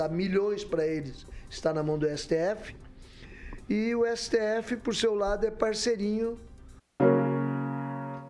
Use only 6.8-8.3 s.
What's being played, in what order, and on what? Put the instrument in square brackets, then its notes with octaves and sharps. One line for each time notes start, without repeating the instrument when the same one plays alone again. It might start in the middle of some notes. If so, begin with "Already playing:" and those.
[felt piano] C#3 F#3 A#3 C#4 F#4 A#4